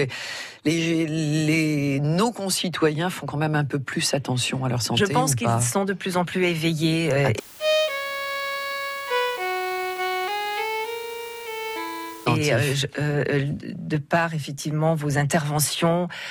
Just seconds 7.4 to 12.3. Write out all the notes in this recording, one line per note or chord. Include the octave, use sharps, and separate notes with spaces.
D#5
C#5
B4
F#4
F#4
G#4
A4
A#4
A4
E4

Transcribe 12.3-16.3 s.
et euh, je- euh, de par effectivement vos interventions